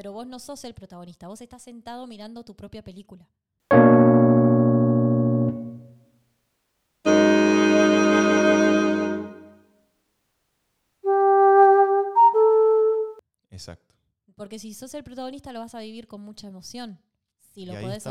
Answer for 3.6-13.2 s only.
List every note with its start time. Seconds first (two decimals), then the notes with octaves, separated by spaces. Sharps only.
3.71 B2 A#3 D4 C#5
7.06 F#2 G#3 D#4
11.04 G4
12.16 A#5
12.34 A4